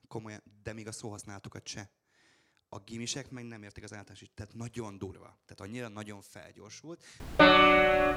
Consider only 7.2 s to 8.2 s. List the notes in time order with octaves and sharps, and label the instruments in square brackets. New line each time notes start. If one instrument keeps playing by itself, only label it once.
[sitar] F#3 D4